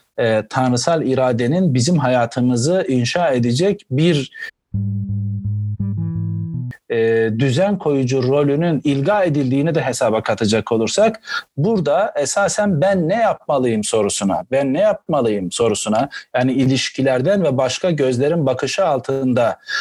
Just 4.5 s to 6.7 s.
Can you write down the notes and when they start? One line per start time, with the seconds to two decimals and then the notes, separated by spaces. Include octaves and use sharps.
4.74 G#2 G3
5.09 G#2
5.44 G#2
5.79 G#2 G3
5.97 E3
6.15 G#2
6.54 B2